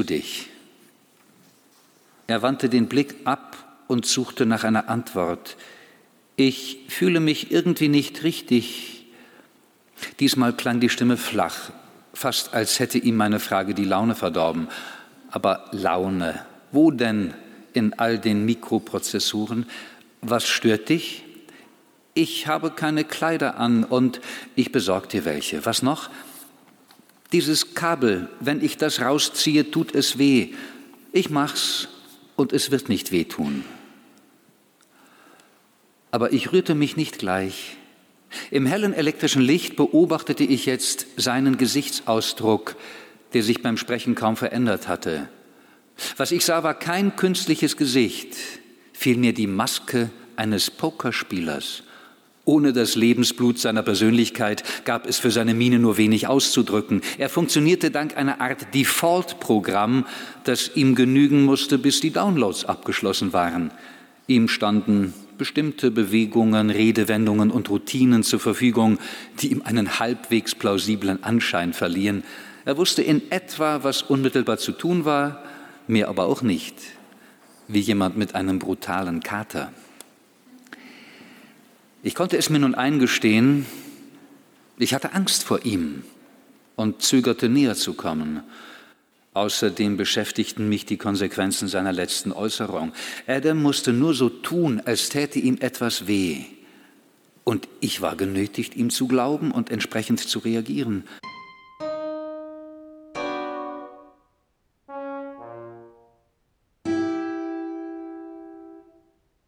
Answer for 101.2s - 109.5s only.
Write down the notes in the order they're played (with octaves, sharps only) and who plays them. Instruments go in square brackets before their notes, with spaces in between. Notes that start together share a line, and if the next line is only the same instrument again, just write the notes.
[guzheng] C6
D#4
B3 D4 F#4 C#5 F#5 G5
[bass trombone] C#4
A#2
[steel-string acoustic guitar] E4 G4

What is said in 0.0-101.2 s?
du dich? Er wandte den Blick ab und suchte nach einer Antwort. Ich fühle mich irgendwie nicht richtig. Diesmal klang die Stimme flach, fast als hätte ihm meine Frage die Laune verdorben. Aber Laune, wo denn in all den Mikroprozessoren? Was stört dich? Ich habe keine Kleider an und ich besorge dir welche. Was noch? Dieses Kabel, wenn ich das rausziehe, tut es weh. Ich mach's und es wird nicht wehtun. Aber ich rührte mich nicht gleich. Im hellen elektrischen Licht beobachtete ich jetzt seinen Gesichtsausdruck, der sich beim Sprechen kaum verändert hatte. Was ich sah, war kein künstliches Gesicht, vielmehr die Maske eines Pokerspielers. Ohne das Lebensblut seiner Persönlichkeit gab es für seine Miene nur wenig auszudrücken. Er funktionierte dank einer Art Default-Programm, das ihm genügen musste, bis die Downloads abgeschlossen waren. Ihm standen bestimmte Bewegungen, Redewendungen und Routinen zur Verfügung, die ihm einen halbwegs plausiblen Anschein verliehen. Er wusste in etwa, was unmittelbar zu tun war, mehr aber auch nicht, wie jemand mit einem brutalen Kater. Ich konnte es mir nun eingestehen, ich hatte Angst vor ihm und zögerte näher zu kommen. Außerdem beschäftigten mich die Konsequenzen seiner letzten Äußerung. Adam musste nur so tun, als täte ihm etwas weh. Und ich war genötigt, ihm zu glauben und entsprechend zu reagieren.